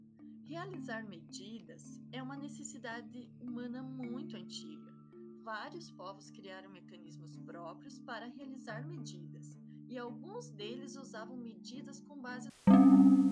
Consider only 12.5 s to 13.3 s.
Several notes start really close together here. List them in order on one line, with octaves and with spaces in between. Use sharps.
G3 C4 C#4